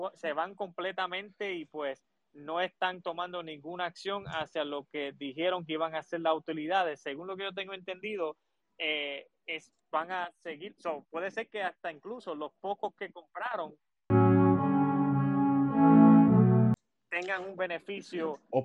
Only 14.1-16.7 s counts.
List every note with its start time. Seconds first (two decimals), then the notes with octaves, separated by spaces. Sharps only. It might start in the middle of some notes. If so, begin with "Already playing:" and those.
Already playing: A2 F#3 C#4
14.57 D3 G3 C#4
15.13 C#3 G3 C#4
15.70 E3 A3 C#4
16.26 B2 F#3 A3